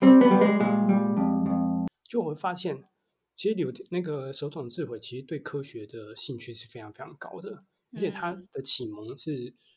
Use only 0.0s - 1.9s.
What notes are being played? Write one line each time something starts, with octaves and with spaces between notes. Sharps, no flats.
G3 C4
B3
G3
G#3
A#2 G#3
G3
F2
F2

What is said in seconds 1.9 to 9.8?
就我会发现，其实柳那个手冢智慧其实对科学的兴趣是非常非常高的。而且他的启蒙是